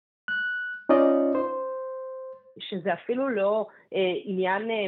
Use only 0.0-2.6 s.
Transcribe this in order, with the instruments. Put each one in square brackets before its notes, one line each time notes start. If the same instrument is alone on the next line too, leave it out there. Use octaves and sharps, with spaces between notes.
[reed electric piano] F#6
C#4 D#4 F4 D5 D#5
C5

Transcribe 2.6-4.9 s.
שזה אפילו לא אה, עניין אה,